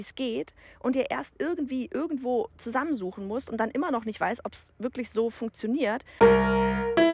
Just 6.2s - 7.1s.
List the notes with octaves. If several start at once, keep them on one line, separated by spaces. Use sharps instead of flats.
C2 A#4
E4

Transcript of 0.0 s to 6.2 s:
es geht und dir erst irgendwie irgendwo zusammensuchen musst und dann immer noch nicht weißt, ob es wirklich so funktioniert,